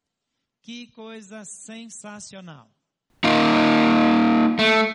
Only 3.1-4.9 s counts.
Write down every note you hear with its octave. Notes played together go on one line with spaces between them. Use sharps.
A#3 D#4 F4
A3